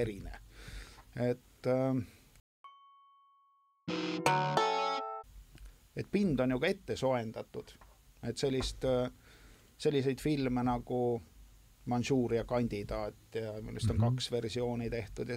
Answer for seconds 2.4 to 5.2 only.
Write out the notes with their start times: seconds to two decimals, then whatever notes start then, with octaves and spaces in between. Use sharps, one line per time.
2.64 C#6
3.89 F3 D#4 E4 F#4 B4
4.26 D2 F#3 C6 G6
4.57 A4 C#5 E5 G5 G#5 E6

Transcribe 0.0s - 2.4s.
erine. et,